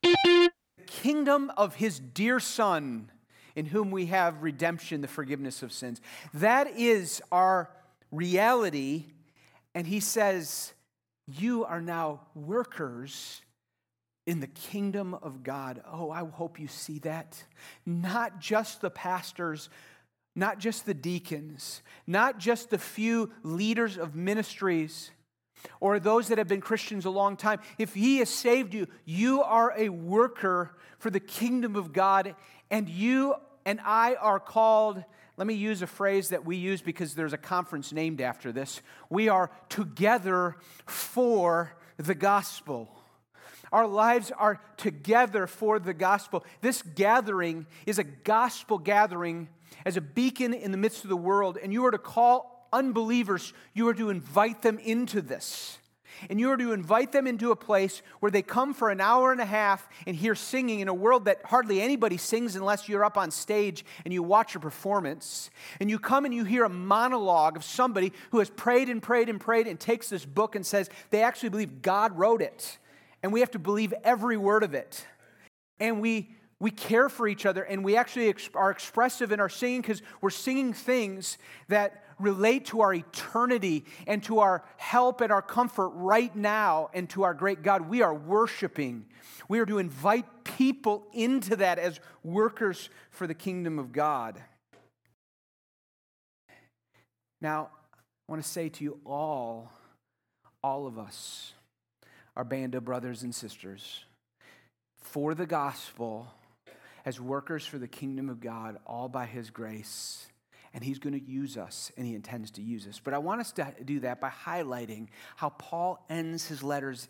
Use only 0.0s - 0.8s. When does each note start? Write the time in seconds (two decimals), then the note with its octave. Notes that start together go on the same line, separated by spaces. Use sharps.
0.05 F4
0.15 G5
0.25 F4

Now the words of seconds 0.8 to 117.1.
kingdom of his dear son, in whom we have redemption, the forgiveness of sins. That is our reality. And he says, You are now workers in the kingdom of God. Oh, I hope you see that. Not just the pastors, not just the deacons, not just the few leaders of ministries or those that have been Christians a long time, if He has saved you, you are a worker for the kingdom of God, and you and I are called. Let me use a phrase that we use because there's a conference named after this. We are together for the gospel. Our lives are together for the gospel. This gathering is a gospel gathering as a beacon in the midst of the world, and you are to call unbelievers, you are to invite them into this. And you are to invite them into a place where they come for an hour and a half and hear singing in a world that hardly anybody sings unless you're up on stage and you watch a performance. And you come and you hear a monologue of somebody who has prayed and prayed and prayed and takes this book and says they actually believe God wrote it. And we have to believe every word of it. And we we care for each other and we actually are expressive in our singing because we're singing things that relate to our eternity and to our help and our comfort right now and to our great God. We are worshiping. We are to invite people into that as workers for the kingdom of God. Now, I want to say to you all, all of us, our band of brothers and sisters, for the gospel, as workers for the kingdom of God, all by His grace. And He's going to use us, and He intends to use us. But I want us to do that by highlighting how Paul ends his letters